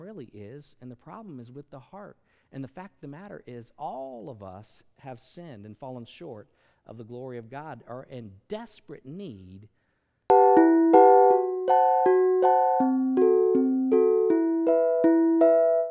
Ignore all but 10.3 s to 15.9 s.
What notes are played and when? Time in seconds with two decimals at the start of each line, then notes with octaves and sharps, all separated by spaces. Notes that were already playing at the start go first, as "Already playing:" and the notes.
Already playing: G4 B4 F#5 A5
10.57 E4
10.93 G4 B4 F#5 A5
11.31 F#4
11.68 C5 F#5 A5
12.06 F#4
12.42 C5 F#5 A5
12.80 C4
13.17 F#4 A4
13.55 C4
13.92 F#4 A4
14.30 E4
14.67 B4 E5
15.04 E4
15.41 B4 E5